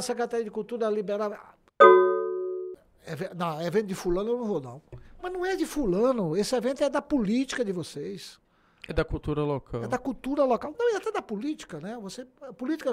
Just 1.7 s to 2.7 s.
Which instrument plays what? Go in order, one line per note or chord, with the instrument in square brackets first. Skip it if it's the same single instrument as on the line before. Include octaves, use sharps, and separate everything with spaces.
[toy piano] F#4 A4 C#5 D#6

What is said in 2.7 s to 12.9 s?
Eve- Não, evento de fulano eu não vou, não. Mas não é de fulano. Esse evento é da política de vocês. É da cultura local. É da cultura local. Não, e até da política, né? Você, a política